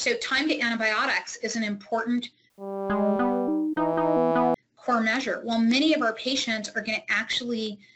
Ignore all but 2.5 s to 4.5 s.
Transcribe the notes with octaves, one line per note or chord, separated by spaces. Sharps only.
G3
G#3
B3
D#4
E3 D#4
D#4
B3
B3